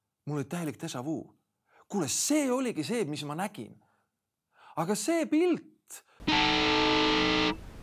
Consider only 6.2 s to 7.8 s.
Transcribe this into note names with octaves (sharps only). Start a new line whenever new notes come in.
D#4 A4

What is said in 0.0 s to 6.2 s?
mul oli täielik déjà vu kuule, see oligi see, mis ma nägin. aga see pilt